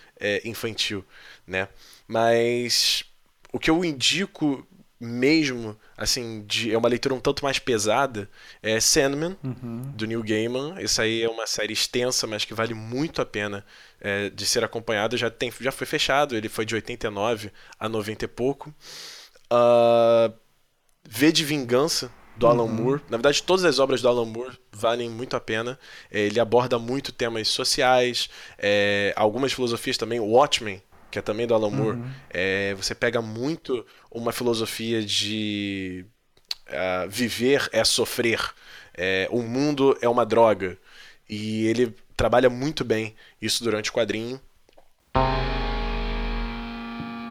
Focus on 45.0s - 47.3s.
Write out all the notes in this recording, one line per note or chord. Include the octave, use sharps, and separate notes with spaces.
E1 C3 A#3 G#4